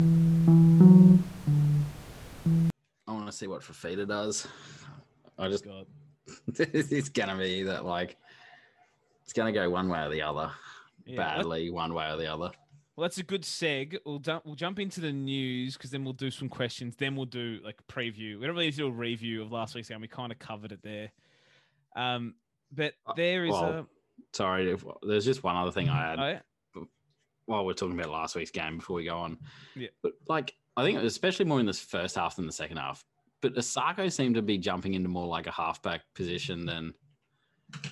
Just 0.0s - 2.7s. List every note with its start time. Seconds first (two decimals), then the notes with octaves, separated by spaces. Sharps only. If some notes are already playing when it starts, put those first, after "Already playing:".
Already playing: E3
0.48 E3
0.81 F#3
1.47 D3
2.46 E3